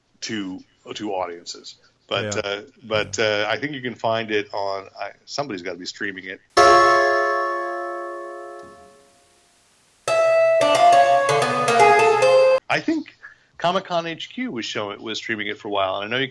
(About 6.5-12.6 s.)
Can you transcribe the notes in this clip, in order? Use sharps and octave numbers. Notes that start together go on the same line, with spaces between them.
F4 G#4 C#5 E5
E5
D4
F4
C#5
D3
B3
A#3
G#4
A4
C5